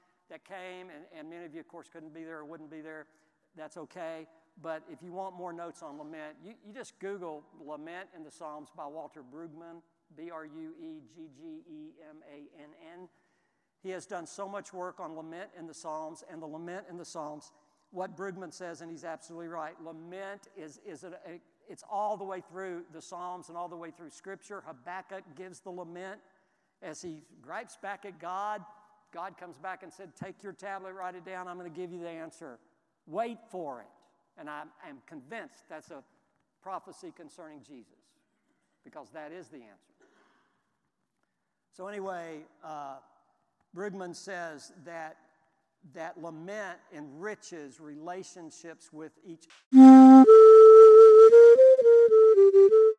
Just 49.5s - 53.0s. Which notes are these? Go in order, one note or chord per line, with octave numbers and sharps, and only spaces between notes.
C4
A4
A#4
C5
C5
A#4
A4
G4
G4
A4